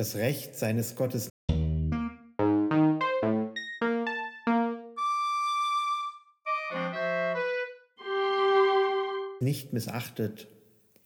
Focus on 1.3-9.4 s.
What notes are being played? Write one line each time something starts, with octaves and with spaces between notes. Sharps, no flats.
D#2
A#3
G#2
D#3
C5
A2
A#6
A#3
A5
A#3
D6
D#5 D6
F3 G#3 C4 D4 F#4 C5
F3 F#4 C5 E5
B4
G4 C6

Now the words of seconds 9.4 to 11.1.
nicht missachtet.